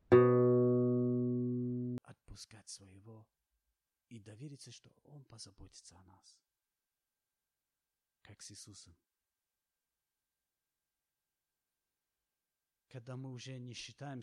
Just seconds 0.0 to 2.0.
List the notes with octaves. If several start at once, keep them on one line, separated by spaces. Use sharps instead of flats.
B2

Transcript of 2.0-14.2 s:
отпускать своего и довериться, что он позаботится о нас. Как с Иисусом. Когда мы уже не считаем